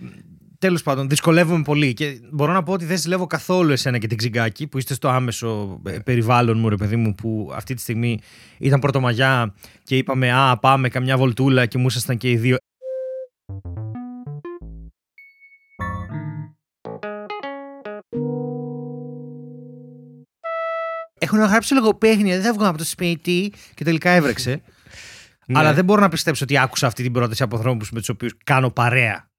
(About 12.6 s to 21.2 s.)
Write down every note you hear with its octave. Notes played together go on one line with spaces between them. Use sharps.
C5
G2
F2
A2
B3
D3
F4
A1
C#7
A1 F2 G#2 C#6 A6 B6
A2 D3 D#3
A1
G#3
G#4
C#4
G#3
D3 B3 A#4
E5